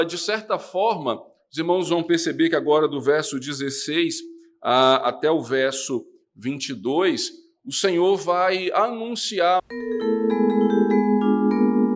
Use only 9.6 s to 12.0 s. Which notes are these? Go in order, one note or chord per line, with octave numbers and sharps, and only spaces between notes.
B3 A#4
A4
G#4
A3 E4 A4
G#3 B3 G#4
G#3 G#4
E4
G4
G#3 B3 G#4
D4 F4
A#3 B3 A#4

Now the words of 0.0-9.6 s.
de certa forma, os irmãos vão perceber que agora do verso 16 ah, até o verso 22, o Senhor vai anunciar